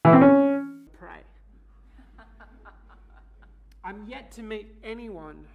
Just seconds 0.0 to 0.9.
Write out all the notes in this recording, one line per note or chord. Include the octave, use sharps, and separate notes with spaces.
E3
C4
C#4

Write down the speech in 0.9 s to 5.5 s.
pray. I'm yet to meet anyone